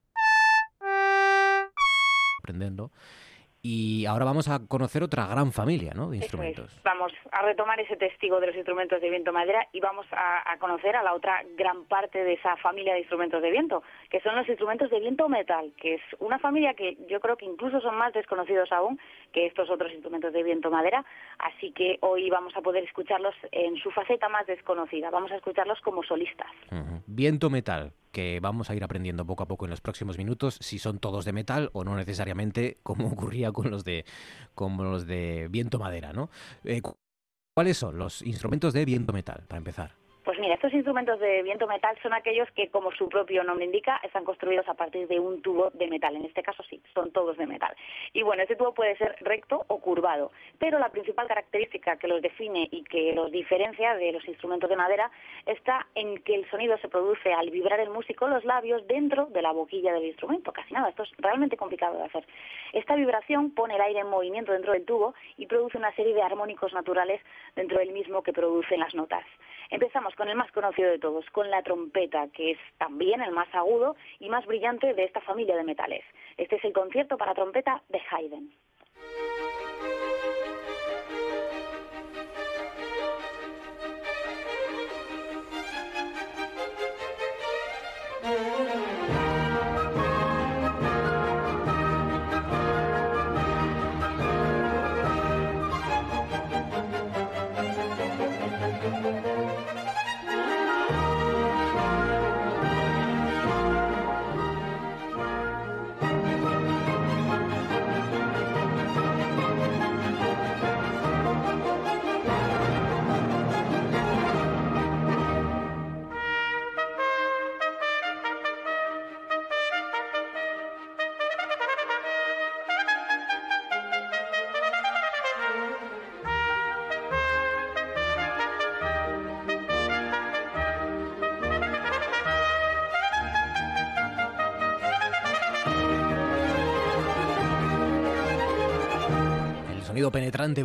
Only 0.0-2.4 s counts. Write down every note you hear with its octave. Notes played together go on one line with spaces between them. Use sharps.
A5
G4
C#6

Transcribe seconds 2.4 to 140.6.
aprendiendo. Y ahora vamos a conocer otra gran familia ¿no? de instrumentos. Vamos a retomar ese testigo de los instrumentos de viento madera y vamos a, conocer a la otra gran parte de esa familia de instrumentos de viento, que son los instrumentos de viento metal, que es una familia que yo creo que incluso son más desconocidos aún que estos otros instrumentos de viento madera, así que hoy vamos a poder escucharlos en su faceta más desconocida, vamos a escucharlos como solistas. Viento metal, que vamos a ir aprendiendo poco a poco en los próximos minutos si son todos de metal o no necesariamente como ocurría con los de como los de viento madera, ¿no? Eh, ¿Cuáles son los instrumentos de viento metal para empezar? Pues mira, estos instrumentos de viento metal son aquellos que, como su propio nombre indica, están construidos a partir de un tubo de metal. En este caso sí, son todos de metal. Y bueno, este tubo puede ser recto o curvado, pero la principal característica que los define y que los diferencia de los instrumentos de madera está en que el sonido se produce al vibrar el músico los labios dentro de la boquilla del instrumento. Casi nada, esto es realmente complicado de hacer. Esta vibración pone el aire en movimiento dentro del tubo y produce una serie de armónicos naturales dentro del mismo que producen las notas. Empezamos con el más conocido de todos, con la trompeta, que es también el más agudo y más brillante de esta familia de metales. Este es el concierto para trompeta de Haydn. Penetrante,